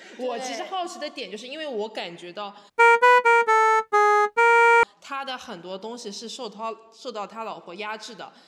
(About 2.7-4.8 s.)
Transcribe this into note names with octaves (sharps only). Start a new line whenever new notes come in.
A#4
B4
A#4
A4
G#4
A#4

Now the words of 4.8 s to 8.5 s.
他的很多东西是受他受到他老婆压制的。